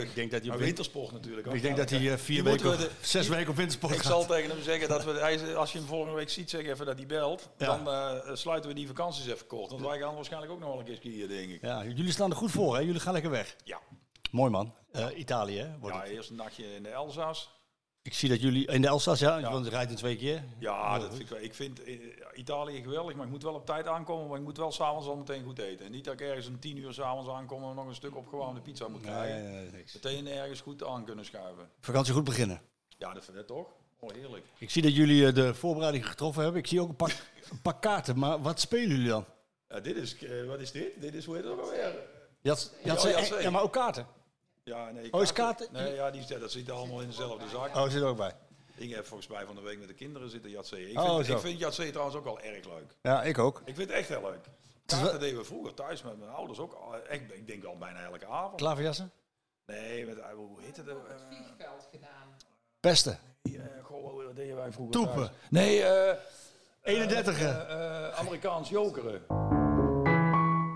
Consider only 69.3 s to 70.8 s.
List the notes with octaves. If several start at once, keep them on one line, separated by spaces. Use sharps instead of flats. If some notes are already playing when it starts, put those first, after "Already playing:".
Already playing: G#1
D2
C#3
E3 B6
E3 C#6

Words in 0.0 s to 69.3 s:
ik denk dat hij op wintersport natuurlijk. ook. Ik denk Ja, dat hij vier weken, we of de- zes weken op wintersport Ik gaat. zal tegen hem zeggen dat we, als je hem volgende week ziet, zeg even dat hij belt. Ja. Dan sluiten we die vakanties even kort. Want wij gaan waarschijnlijk ook nog wel een keer skiën, denk ik. Ja, jullie staan er goed voor, hè? Jullie gaan lekker weg. Ja. Mooi man. Eh, Italië, hè? Wordt Ja, het. eerst een nachtje in de Elzas. Ik zie dat jullie in de Elsass, ja, Ja. want je rijdt in twee keer. Ja, dat vind ik, wel- ik vind eh, Italië geweldig, maar ik moet wel op tijd aankomen. Maar ik moet wel s'avonds al meteen goed eten. En niet dat ik ergens om tien uur s'avonds aankom en nog een stuk opgewarmde pizza moet krijgen. Nee, nee, niks. Meteen ergens goed aan kunnen schuiven. Vakantie goed beginnen. Ja, dat vind ik toch? Oh, heerlijk. Ik zie dat jullie eh, de voorbereiding getroffen hebben. Ik zie ook een pak, een pak kaarten, maar wat spelen jullie dan? Ja, dit is, wat is dit? Dit is, hoe heet het ook alweer? Ja, maar ook kaarten. Ja, nee. Oh, is kaarten? Nee, ja, die, dat zit allemaal in dezelfde zak. Oh, zit er ook bij. Ik heb volgens mij van de week met de kinderen zitten Jatzee. Ik, Oh, vind, zo. ik vind Jatzee trouwens ook wel erg leuk. Ja, ik ook. Ik vind het echt heel leuk. wel- deden we vroeger thuis met mijn ouders ook. al. Echt, ik denk al bijna elke avond. Klaverjassen? Nee, met, eh, hoe heet het? eh, vliegveld gedaan. Beste. eh, goh, wat deden wij vroeger Toepen. thuis? Nee, eh 31 eh, eh, Amerikaans jokeren.